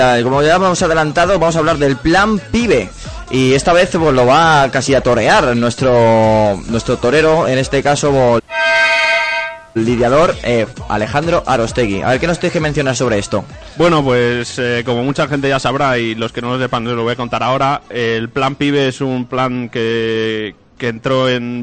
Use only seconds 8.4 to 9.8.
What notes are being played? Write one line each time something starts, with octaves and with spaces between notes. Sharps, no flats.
E5 A#5 D#6 G6 C7 C#7